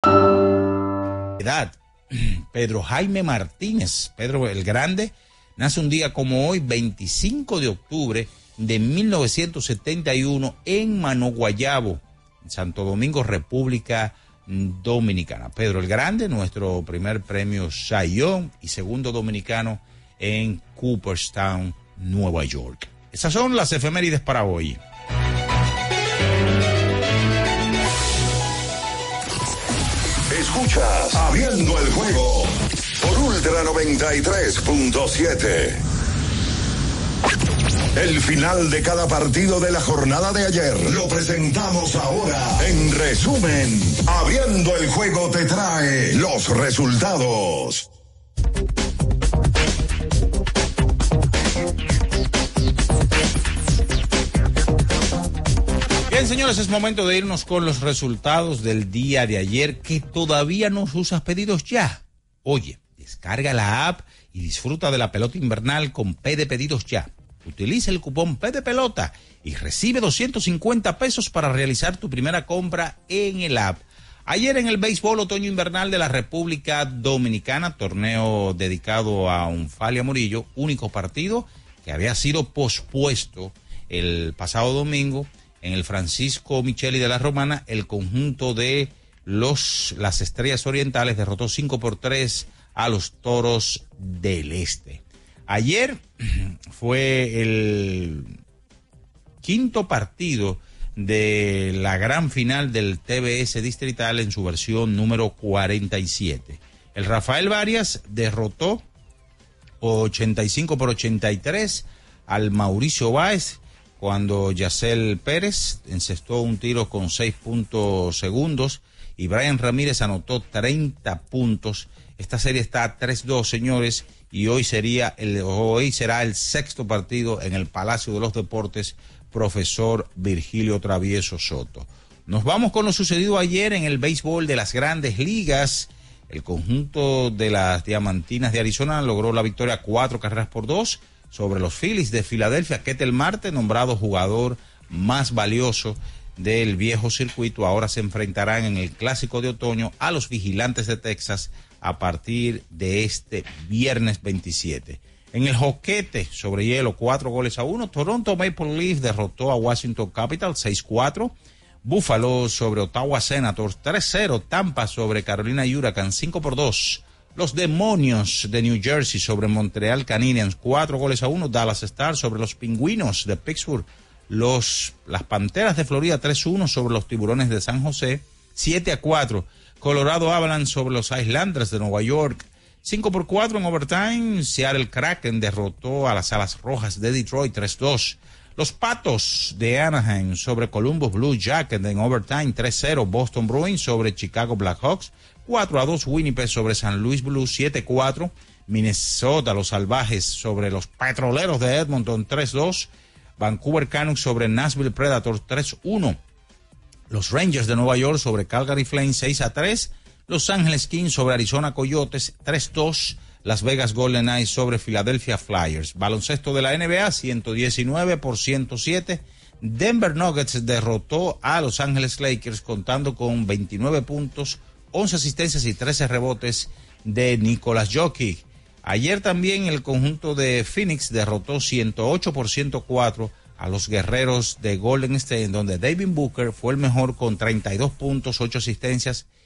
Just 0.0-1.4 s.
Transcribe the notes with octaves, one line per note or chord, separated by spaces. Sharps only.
G2 E6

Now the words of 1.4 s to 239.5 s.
edad Pedro Jaime Martínez, Pedro el Grande, nace un día como hoy, 25 de octubre de 1971 en Manoguayabo, Santo Domingo, República Dominicana. Pedro el Grande, nuestro primer premio Sayón y segundo dominicano en Cooperstown, Nueva York. Esas son las efemérides para hoy. Escuchas Abriendo el juego por Ultra 93.7. El final de cada partido de la jornada de ayer lo presentamos ahora. En resumen, Abriendo el juego te trae los resultados. Bien, señores, es momento de irnos con los resultados del día de ayer que todavía no usas pedidos ya. Oye, descarga la app y disfruta de la pelota invernal con P de pedidos ya. Utiliza el cupón P de pelota y recibe 250 pesos para realizar tu primera compra en el app. Ayer en el béisbol otoño invernal de la República Dominicana, torneo dedicado a Unfalia Murillo, único partido que había sido pospuesto el pasado domingo en el Francisco Micheli de la Romana, el conjunto de los, las Estrellas Orientales derrotó 5 por 3 a los Toros del Este. Ayer fue el quinto partido de la gran final del TBS distrital en su versión número 47. El Rafael Varias derrotó 85 por 83 al Mauricio Báez cuando Yacel Pérez encestó un tiro con seis puntos segundos y Brian Ramírez anotó 30 puntos. Esta serie está a 3-2, señores, y hoy sería el, hoy será el sexto partido en el Palacio de los Deportes, profesor Virgilio Travieso Soto. Nos vamos con lo sucedido ayer en el béisbol de las grandes ligas. El conjunto de las Diamantinas de Arizona logró la victoria cuatro carreras por dos sobre los Phillies de Filadelfia. Ketel Marte, nombrado jugador más valioso del viejo circuito, ahora se enfrentarán en el clásico de otoño a los vigilantes de Texas a partir de este viernes 27. En el joquete sobre hielo, cuatro goles a uno, Toronto Maple Leaf derrotó a Washington Capital 6-4. Buffalo sobre Ottawa Senators 3-0. Tampa sobre Carolina Huracán 5 por 2. Los Demonios de New Jersey sobre Montreal Canadiens, cuatro goles a uno. Dallas Stars sobre los Pingüinos de Pittsburgh. Los, las Panteras de Florida 3-1 sobre los Tiburones de San José. 7 a 4. Colorado Avalanche sobre los Islanders de Nueva York. 5 por 4 en overtime. Seattle Kraken derrotó a las Alas Rojas de Detroit 3-2. Los Patos de Anaheim sobre Columbus Blue Jacket en overtime 3-0. Boston Bruins sobre Chicago Blackhawks 4 a 2 Winnipeg sobre San Luis Blues 7-4. Minnesota, los salvajes sobre los petroleros de Edmonton 3-2. Vancouver Canucks sobre Nashville Predators 3-1. Los Rangers de Nueva York sobre Calgary Flames 6 a 3. Los Ángeles Kings sobre Arizona Coyotes 3-2. Las Vegas Golden Knights sobre Philadelphia Flyers. Baloncesto de la NBA 119 por 107. Denver Nuggets derrotó a Los Ángeles Lakers contando con 29 puntos, 11 asistencias y 13 rebotes de Nicolas Jokic. Ayer también el conjunto de Phoenix derrotó 108 por 104 a los guerreros de Golden State, donde David Booker fue el mejor con 32 puntos, 8 asistencias